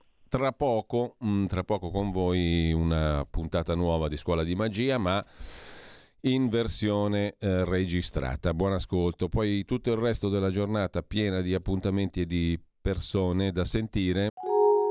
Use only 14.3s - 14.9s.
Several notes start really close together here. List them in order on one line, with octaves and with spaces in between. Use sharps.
F#5 G#5 F#4 G#4 A#5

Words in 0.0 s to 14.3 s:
Tra poco, mm, tra poco con voi una puntata nuova di Scuola di Magia, ma in versione eh, registrata. Buon ascolto. Poi tutto il resto della giornata piena di appuntamenti e di persone da sentire